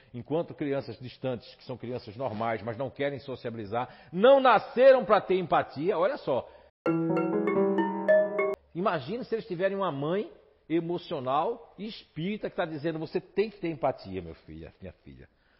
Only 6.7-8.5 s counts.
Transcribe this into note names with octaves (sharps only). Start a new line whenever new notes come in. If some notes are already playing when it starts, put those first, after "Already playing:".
E3 B4
F#3
B4
G#3
G4
G3
E4
D#5
G4